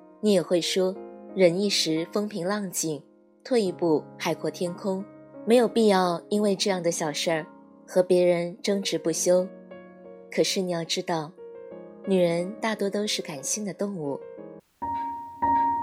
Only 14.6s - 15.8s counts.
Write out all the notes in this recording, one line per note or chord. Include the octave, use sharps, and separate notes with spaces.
A#5
A#5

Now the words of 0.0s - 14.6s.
你也会说忍一时风平浪静，退一步海阔天空。没有必要因为这样的小事儿和别人争执不休。可是你要知道，女人大多都是感性的动物，